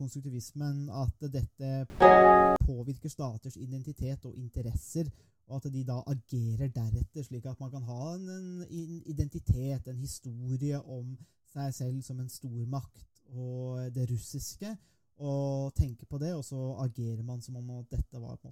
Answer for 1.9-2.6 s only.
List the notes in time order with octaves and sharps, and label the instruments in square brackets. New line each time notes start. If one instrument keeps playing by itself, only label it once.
[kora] F#3 C#4 G#4 D#5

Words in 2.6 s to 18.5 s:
påvirker staters identitet og interesser, og at de da agerer deretter, slik at man kan ha en, en identitet, en historie om seg selv som en stormakt og det russiske, og tenke på det, og så agerer man som om at dette var